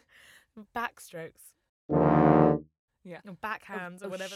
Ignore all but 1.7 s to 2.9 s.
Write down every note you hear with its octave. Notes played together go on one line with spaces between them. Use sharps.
D#2 D3 F3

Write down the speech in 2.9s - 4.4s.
Yeah. or backhands, Oh, or whatever.